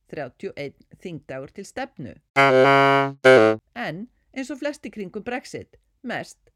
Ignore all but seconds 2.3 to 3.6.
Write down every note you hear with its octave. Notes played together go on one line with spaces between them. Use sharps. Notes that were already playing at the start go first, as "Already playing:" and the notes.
C#3
C3
C#3
C3
A2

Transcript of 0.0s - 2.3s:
31 þingdagur til stefnu